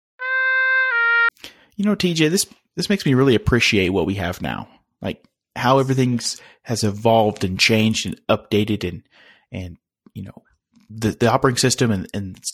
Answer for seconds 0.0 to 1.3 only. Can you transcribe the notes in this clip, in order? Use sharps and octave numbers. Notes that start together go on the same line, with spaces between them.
C5
A#4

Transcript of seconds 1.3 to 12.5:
You know, TJ, this this makes me really appreciate what we have now. Like how everything's has evolved and changed and updated and and you know the, the operating system and, and